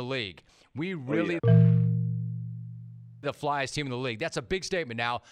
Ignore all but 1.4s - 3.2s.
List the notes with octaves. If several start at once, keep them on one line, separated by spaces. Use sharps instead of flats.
A#2 E3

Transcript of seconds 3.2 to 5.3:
the flyest team in the league. That's a big statement now.